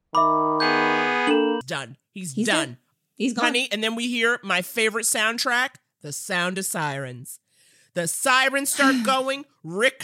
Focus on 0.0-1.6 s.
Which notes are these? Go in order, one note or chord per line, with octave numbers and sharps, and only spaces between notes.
D#3 E5 B5 D6
B3 G#4 G6
A#3 D4 A4 E7 F#7